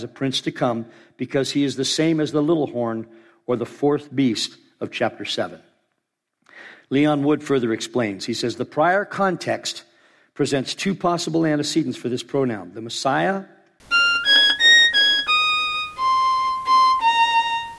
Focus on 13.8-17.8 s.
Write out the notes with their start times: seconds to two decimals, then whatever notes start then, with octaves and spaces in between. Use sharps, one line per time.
13.92 F6
14.26 G#6
14.61 A#6
14.95 G#6
15.29 D#6
15.99 C6
16.67 C6
17.02 A#5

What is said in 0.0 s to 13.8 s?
a prince to come, because he is the same as the little horn or the fourth beast of chapter 7. Leon Wood further explains. He says the prior context presents two possible antecedents for this pronoun the Messiah